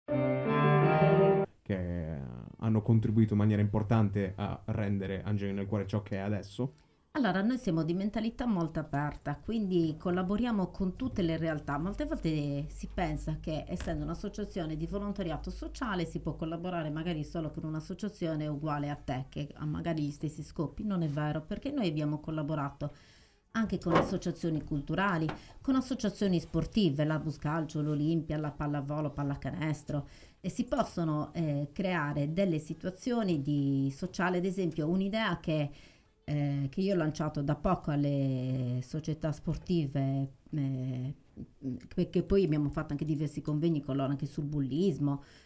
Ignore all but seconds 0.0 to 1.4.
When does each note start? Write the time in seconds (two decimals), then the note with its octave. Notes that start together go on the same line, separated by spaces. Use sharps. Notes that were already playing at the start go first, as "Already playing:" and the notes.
0.08 C3 D4
0.45 D3 A3
0.63 G3
0.82 D#3 F3
1.00 G3
1.18 G3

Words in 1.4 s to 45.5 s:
che hanno contribuito in maniera importante a rendere Angeli nel cuore ciò che è adesso? Allora, noi siamo di mentalità molto aperta, quindi collaboriamo con tutte le realtà. Molte volte si pensa che essendo un'associazione di volontariato sociale si può collaborare magari solo con un'associazione uguale a te, che ha magari gli stessi scopi. Non è vero, perché noi abbiamo collaborato anche con associazioni culturali, con associazioni sportive, l'Abus Calcio, l'Olimpia, la pallavolo, pallacanestro e si possono eh, creare delle situazioni di sociale, ad esempio un'idea che eh, che io ho lanciato da poco alle società sportive, eh, perché poi abbiamo fatto anche diversi convegni con loro anche sul bullismo,